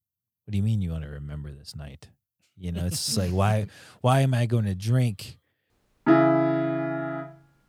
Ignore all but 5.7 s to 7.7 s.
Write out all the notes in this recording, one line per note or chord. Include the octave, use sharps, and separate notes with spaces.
C#3 E3 E4